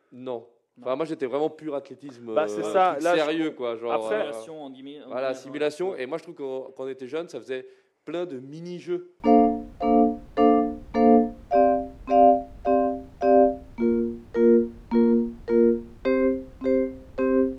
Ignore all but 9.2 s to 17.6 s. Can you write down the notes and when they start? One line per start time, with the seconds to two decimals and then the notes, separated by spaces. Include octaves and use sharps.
9.24 A#3 D4 A4 C5 F5
9.80 A#3 D4 A4 C5 F5
10.37 A#3 D4 A4 C5 F5
10.94 A#3 D4 A4 C5 F5
11.51 C4 G4 D5 F5
12.08 C4 G4 D5 F5
12.65 C4 G4 D5 F5
13.21 C4 G4 D5 F5
13.78 A#3 F4 A#4
14.34 A#3 F4 A#4
14.91 A#3 F4 A#4
15.48 A#3 F4 A#4
16.05 C4 G4 C5
16.61 C4 G4 C5
17.18 C4 G4 C5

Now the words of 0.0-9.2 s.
Non. Enfin, moi, j'étais vraiment pur athlétisme. Bah, c'est euh, ça, je- sérieux, quoi. Genre, Après- euh, Simulation en guillemets. en voilà, guillemets, simulation. ouais. Et moi, je trouve que quand on était jeune, ça faisait plein de mini-jeux.